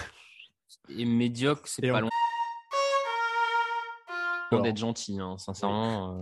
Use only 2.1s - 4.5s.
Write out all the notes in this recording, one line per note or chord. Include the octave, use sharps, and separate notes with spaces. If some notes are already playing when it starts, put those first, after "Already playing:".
Already playing: A#5
C#5
A#4
F4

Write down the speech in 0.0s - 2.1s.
Et médiocre, c'est pas encore.